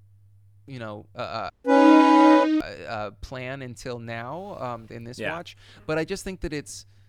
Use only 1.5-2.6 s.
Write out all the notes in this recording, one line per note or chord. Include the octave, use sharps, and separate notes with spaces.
C#4 D#4 B4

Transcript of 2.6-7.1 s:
uh, plan until now um, in this Yeah. watch. But I just think that it's